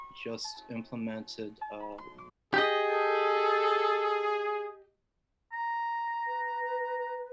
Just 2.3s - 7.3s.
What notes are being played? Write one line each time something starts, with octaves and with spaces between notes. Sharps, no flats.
G4 G#4 D#5
A4
A#5
B4